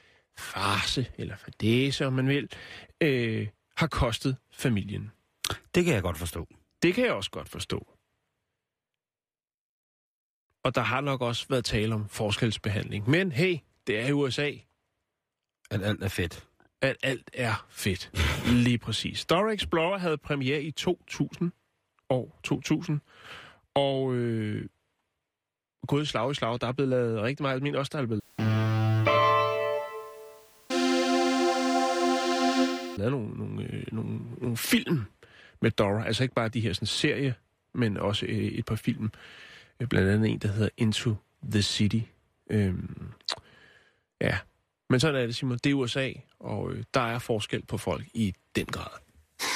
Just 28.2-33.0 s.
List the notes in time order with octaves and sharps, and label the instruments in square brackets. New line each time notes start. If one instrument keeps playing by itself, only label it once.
[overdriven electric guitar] A2
[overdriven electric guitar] A4 [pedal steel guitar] D5 E5 C6
[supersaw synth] C4 F4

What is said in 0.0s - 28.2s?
farse, eller fadese, om man vil, øh, har kostet familien. Det kan jeg godt forstå. Det kan jeg også godt forstå. Og der har nok også været tale om forskelsbehandling. Men hey, det er i USA, At alt er fedt. at alt er fedt. Lige præcis. Dora Explorer havde premiere i 2000, år 2000, og øh, gået slag i slag, der er blevet lavet rigtig meget, men også der er blevet